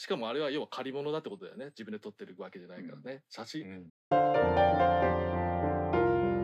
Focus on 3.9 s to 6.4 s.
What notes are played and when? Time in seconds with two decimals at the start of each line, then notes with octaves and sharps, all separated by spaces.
4.11 D3 C5 F5
4.34 A#4 D5
4.42 F2
4.57 D5 G5
4.72 D3
4.79 C5 F5
5.02 F2 G4 C5
5.33 F2
5.63 D3
5.93 C2 F4 A#4
6.23 G3